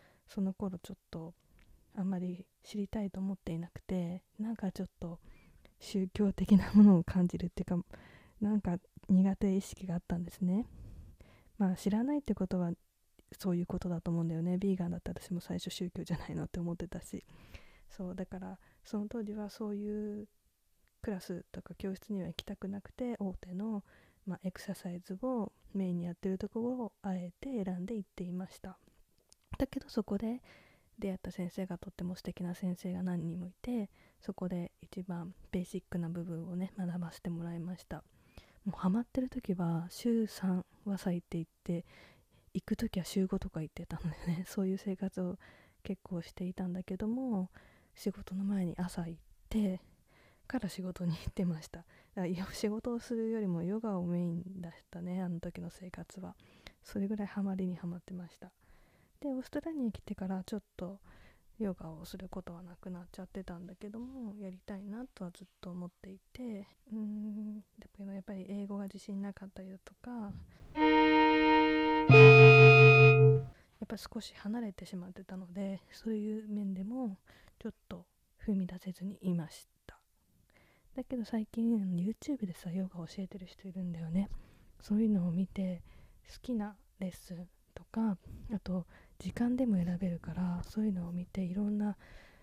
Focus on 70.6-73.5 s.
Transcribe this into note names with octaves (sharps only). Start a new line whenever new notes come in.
D#4 A#4
C3 A4 F5 D#6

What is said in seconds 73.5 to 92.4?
やっぱ少し離れてしまってたのでそういう面でもちょっと踏み出せずにいました。だけど最近 YouTube でさヨガ教えてる人いるんだよね。そういうのを見て好きなレッスンとかあと時間でも選べるからそういうのを見ていろんな